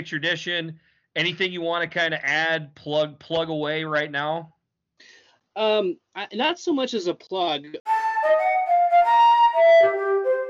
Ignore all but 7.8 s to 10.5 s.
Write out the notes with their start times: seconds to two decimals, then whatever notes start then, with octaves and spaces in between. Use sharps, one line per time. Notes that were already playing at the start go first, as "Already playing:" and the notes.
7.87 A5
8.23 D#5
8.39 F#5
8.67 F5
8.90 F5
9.04 A#5
9.54 E5
9.82 G4
9.96 G4
10.24 C5